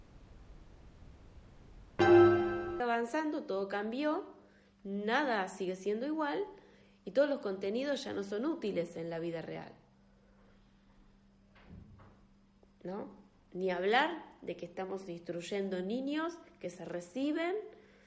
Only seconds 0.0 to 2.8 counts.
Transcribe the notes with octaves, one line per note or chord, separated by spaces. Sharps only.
G#2 F4 G5 E6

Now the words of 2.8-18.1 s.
avanzando, todo cambió, nada sigue siendo igual y todos los contenidos ya no son útiles en la vida real. ¿No? Ni hablar de que estamos instruyendo niños que se reciben